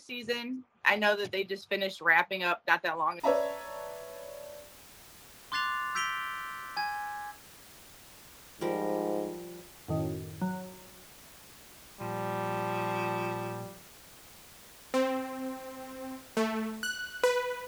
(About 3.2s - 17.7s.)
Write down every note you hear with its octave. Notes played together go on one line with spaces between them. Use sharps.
B4 C#5 D5 E5 A5 A#5
C6 D6 F#6 A6 C7 F7
E6 G6 B6 D7 F7 G7
G#5 G#6
G#2 F3 G3 A#4
F#2 A2 D#3
F#3
A#2 F3 G3
C4
A3
F#6
B4